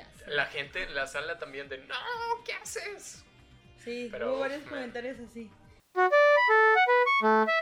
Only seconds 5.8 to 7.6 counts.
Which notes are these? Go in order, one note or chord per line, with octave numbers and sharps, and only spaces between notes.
F#4
D5
B5
A4
F#5
B4
C#6
A3
E5